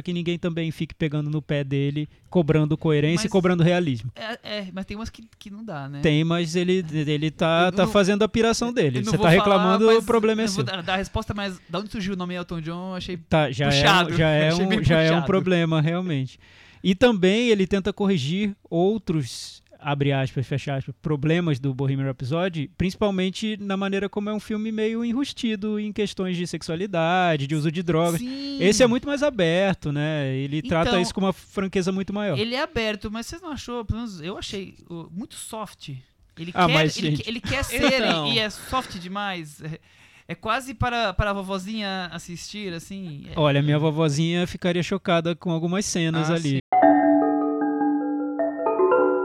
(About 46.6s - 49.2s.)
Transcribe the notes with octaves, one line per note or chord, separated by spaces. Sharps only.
F#5
D4 E5
D4
A4
A4
D4
D4
B4
B4
D4 E5
B4
A4 A5
F#4
B4 B5
D4